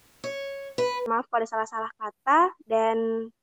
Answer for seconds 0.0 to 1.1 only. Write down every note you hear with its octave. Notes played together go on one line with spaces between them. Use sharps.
C#5
B4